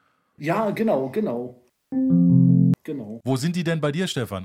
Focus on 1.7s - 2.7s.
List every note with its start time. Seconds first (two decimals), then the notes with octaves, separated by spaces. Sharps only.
1.92 C4
2.10 F3
2.30 C3
2.48 A3